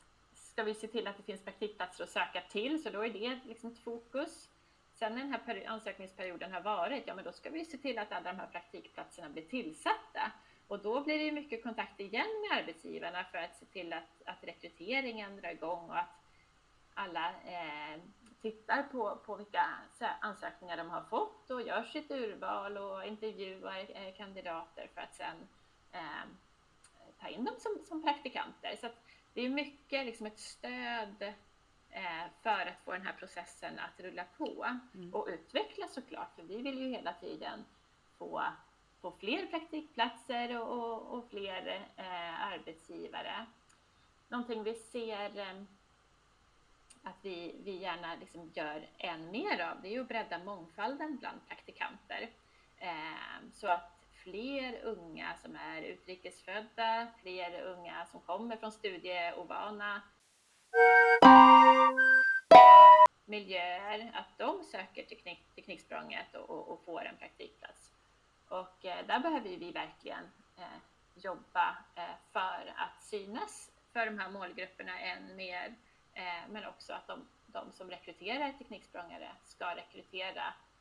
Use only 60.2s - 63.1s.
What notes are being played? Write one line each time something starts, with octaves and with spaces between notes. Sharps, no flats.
A#4 F#5 G6
C4 C5 A#5 B5 D6
G6
D#5 E5 F#5 B5